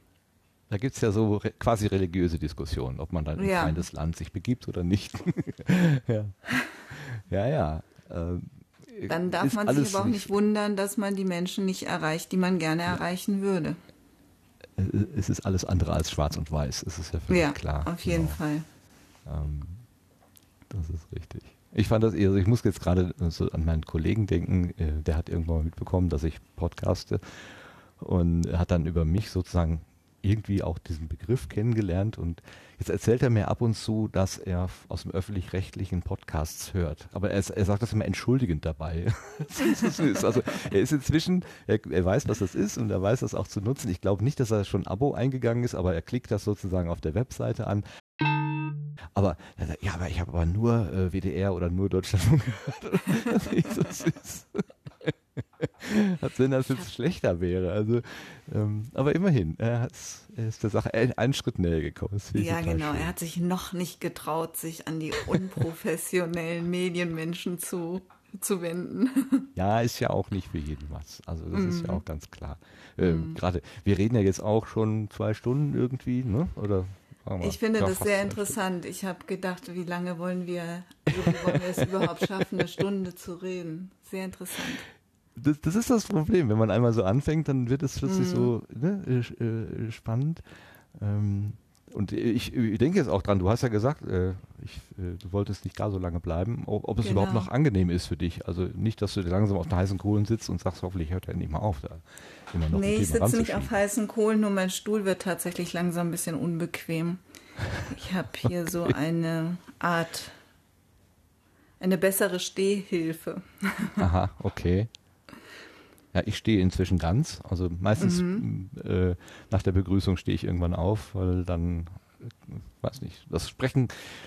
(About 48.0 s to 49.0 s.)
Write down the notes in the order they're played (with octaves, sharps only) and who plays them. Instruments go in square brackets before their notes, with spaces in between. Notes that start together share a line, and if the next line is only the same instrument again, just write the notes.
[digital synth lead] D3 [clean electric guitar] D#4 A5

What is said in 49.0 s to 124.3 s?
Aber er sagt, ja, aber ich habe aber nur äh, WDR oder nur Deutschlandfunk gehört. das süß. Als wenn das jetzt schlechter wäre. Also, ähm, aber immerhin, er, er ist der Sache ein- einen Schritt näher gekommen. Ja, genau. schön. Er hat sich noch nicht getraut, sich an die unprofessionellen Medienmenschen zu, zu wenden. Ja, ist ja auch nicht für jeden was. Also das ist Mhm. ja auch ganz klar. Ähm, Gerade, wir reden ja jetzt auch schon zwei Stunden irgendwie, ne? Oder Ich finde das sehr interessant. Ich habe gedacht, wie lange wollen wir, wie wollen wir es überhaupt schaffen, eine Stunde zu reden? Sehr interessant. Das, das ist das Problem. Wenn man einmal so anfängt, dann wird es plötzlich Mhm. so ne, äh, spannend. Ähm, und ich, ich denke jetzt auch dran, du hast ja gesagt, äh, ich, äh, du wolltest nicht gar so lange bleiben, ob, ob es Genau. überhaupt noch angenehm ist für dich. Also nicht, dass du langsam auf den heißen Kohlen sitzt und sagst, hoffentlich hört er nicht mal auf, da immer noch nee, ich sitze nicht auf heißen Kohlen, nur mein Stuhl wird tatsächlich langsam ein bisschen unbequem. Ich habe hier so eine Art, eine bessere Stehhilfe. Aha, okay. Ja, ich stehe inzwischen ganz. Also meistens Mhm. äh, nach der Begrüßung stehe ich irgendwann auf, weil dann, äh, weiß nicht, das Sprechen,